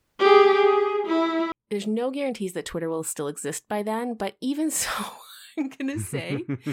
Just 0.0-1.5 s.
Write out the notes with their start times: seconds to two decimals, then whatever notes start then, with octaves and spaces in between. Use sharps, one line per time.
0.19 G4 G#4
0.55 G#4
1.07 E4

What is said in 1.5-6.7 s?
there's no guarantees that Twitter will still exist by then. But even so, I'm going to say